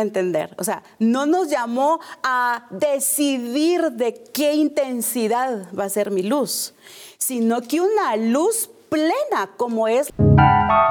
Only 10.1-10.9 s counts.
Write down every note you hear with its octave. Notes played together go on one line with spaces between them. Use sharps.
E2 G#2 C#3 G#3
F#5 G5 A5 B5 F6
E5 A5 C#6 D#6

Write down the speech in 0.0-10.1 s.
a entender. O sea, no nos llamó a decidir de qué intensidad va a ser mi luz, sino que una luz plena como es